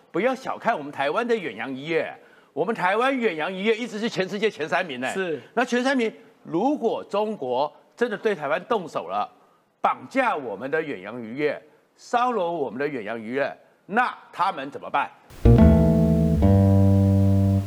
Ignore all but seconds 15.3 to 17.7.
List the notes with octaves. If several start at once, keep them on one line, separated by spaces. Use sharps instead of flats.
B1 A#2
D#2 E3 A3
G2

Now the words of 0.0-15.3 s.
不要小看我们台湾的远洋渔业，我们台湾远洋渔业一直是全世界前三名呢。是，那前三名。如果中国真的对台湾动手了，绑架我们的远洋渔业，骚扰我们的远洋渔业，那他们怎么办？